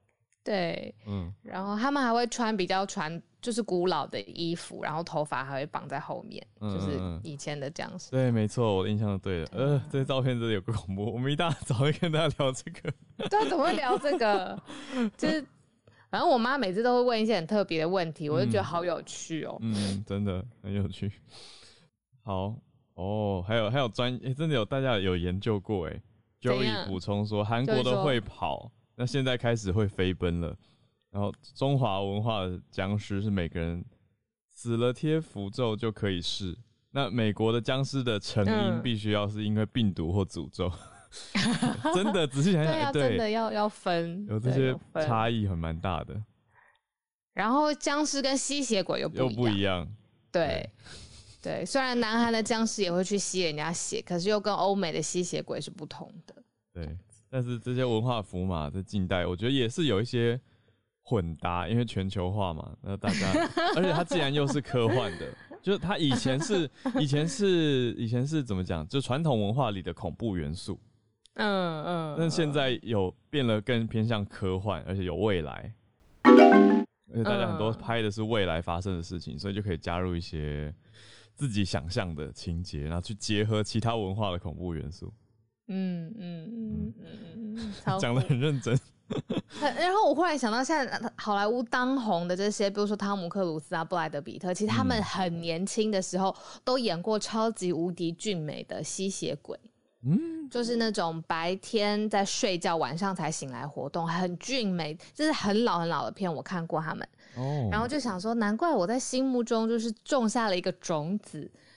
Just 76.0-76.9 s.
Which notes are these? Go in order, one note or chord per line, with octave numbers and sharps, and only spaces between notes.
B3 C#4 D#4 F#4 G4 B4
G4 D#5 F5 G5
G#3 D4 G4
A#3